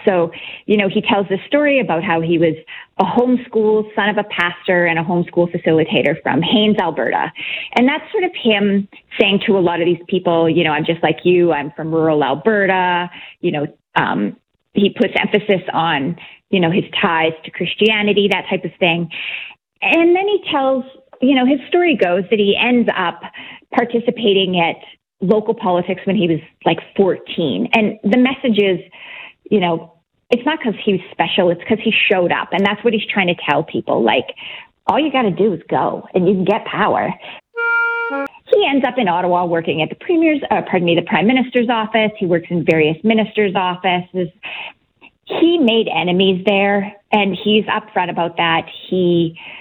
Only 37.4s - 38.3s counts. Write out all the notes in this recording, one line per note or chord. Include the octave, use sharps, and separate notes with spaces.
A#4
C#4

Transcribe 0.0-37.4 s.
So, you know, he tells this story about how he was a homeschool son of a pastor and a homeschool facilitator from Haines, Alberta. And that's sort of him saying to a lot of these people, you know, I'm just like you, I'm from rural Alberta, you know, um, he puts emphasis on, you know, his ties to Christianity, that type of thing. And then he tells, you know, his story goes that he ends up participating at local politics when he was like 14. And the message is, you know, it's not because he was special, it's because he showed up. And that's what he's trying to tell people. Like, all you got to do is go and you can get power.